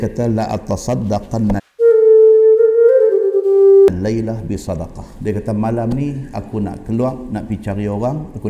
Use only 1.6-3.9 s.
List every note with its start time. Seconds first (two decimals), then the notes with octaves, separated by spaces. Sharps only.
1.79 A#4
1.91 A4
2.57 A#4
2.65 A4
2.74 A#4
2.89 C5
3.00 A4
3.11 G4
3.22 G4
3.32 G4
3.43 G4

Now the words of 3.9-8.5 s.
al-lailah bi sadaqah. Dia kata malam ni aku nak keluar nak pergi cari orang aku